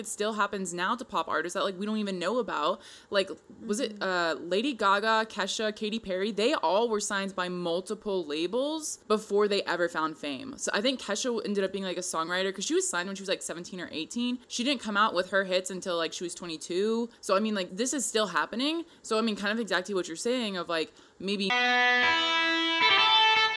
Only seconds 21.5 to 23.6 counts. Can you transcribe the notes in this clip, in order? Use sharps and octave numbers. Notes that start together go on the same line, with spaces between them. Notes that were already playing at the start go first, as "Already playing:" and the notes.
Already playing: B3
E4
A4
G4
A4
A4